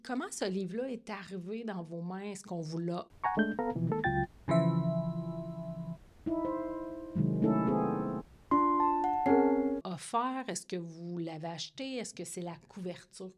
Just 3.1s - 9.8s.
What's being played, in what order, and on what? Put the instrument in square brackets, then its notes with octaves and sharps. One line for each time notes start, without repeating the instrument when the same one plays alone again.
[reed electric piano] F#5 G#5 A#5 C#6
G#3 A3 D4 G6
B3 A4 B4 F5 A#5
B2 E3 F3
D#3 G#3 A#3 A4
C#2 F#3 F4 G5 A6
[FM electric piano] C#3 E3 F3 E5
[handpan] D#4 E4
C5
C3 D#3 F#3 G#3
A3 C#4 D#4 E4 A4
B3 C4 G#4 A4
[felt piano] D4 [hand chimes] F4 [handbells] C6
[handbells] A5
[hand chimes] F#5
[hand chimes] C4 C7 [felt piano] C#4 G#4 A#4